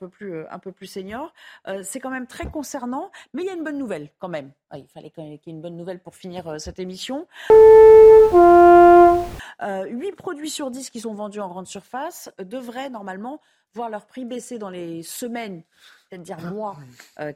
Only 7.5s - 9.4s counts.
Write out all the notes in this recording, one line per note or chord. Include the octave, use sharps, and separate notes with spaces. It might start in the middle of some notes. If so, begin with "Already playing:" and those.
Already playing: A4
F4